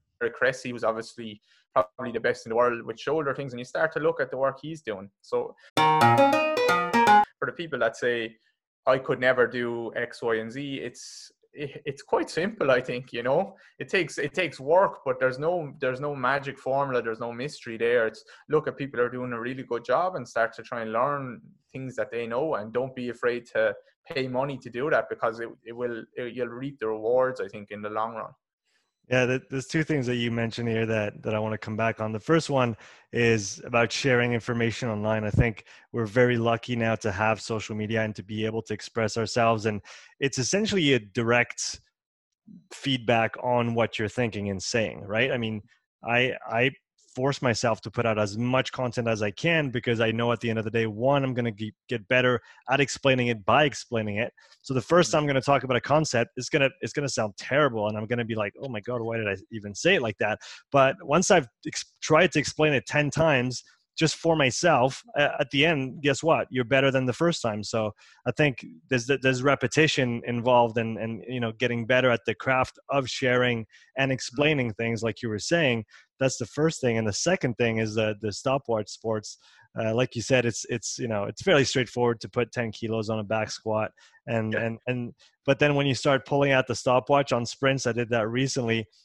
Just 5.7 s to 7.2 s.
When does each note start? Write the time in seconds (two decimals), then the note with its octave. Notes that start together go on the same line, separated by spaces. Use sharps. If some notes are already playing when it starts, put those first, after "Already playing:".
5.77 D#3
6.01 A#2
6.18 C#4
6.33 D#4
6.57 B4
6.68 F3
6.93 A#3
7.07 G#3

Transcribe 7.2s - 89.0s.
for the people that say, I could never do X, Y, and Z. It's it's quite simple i think you know it takes it takes work but there's no there's no magic formula there's no mystery there it's look at people are doing a really good job and start to try and learn things that they know and don't be afraid to pay money to do that because it, it will it, you'll reap the rewards i think in the long run yeah, there's two things that you mentioned here that, that I want to come back on. The first one is about sharing information online. I think we're very lucky now to have social media and to be able to express ourselves. And it's essentially a direct feedback on what you're thinking and saying, right? I mean, I I force myself to put out as much content as I can because I know at the end of the day, one, I'm going to get better at explaining it by explaining it. So the first mm-hmm. time I'm going to talk about a concept, it's going to it's going to sound terrible, and I'm going to be like, oh my god, why did I even say it like that? But once I've ex- tried to explain it ten times, just for myself at the end guess what? You're better than the first time. So i think there's there's repetition involved and and you know getting better at the craft of sharing and mm-hmm. explaining things like you were saying that's the first thing and the second thing is the the stopwatch sports uh, like you said it's it's you know it's fairly straightforward to put 10 kilos on a back squat and yeah. and and but then when you start pulling out the stopwatch on sprints i did that recently